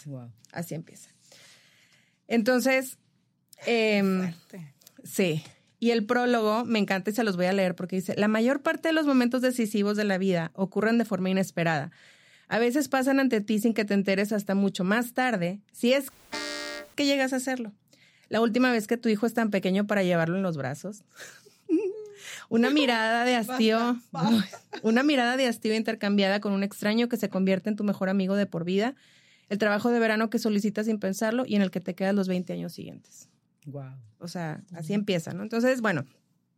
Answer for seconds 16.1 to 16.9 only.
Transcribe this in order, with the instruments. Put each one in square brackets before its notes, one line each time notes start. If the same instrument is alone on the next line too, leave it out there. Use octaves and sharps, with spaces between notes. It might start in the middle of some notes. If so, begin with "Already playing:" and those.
[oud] G#3 D4 F4 [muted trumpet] A#3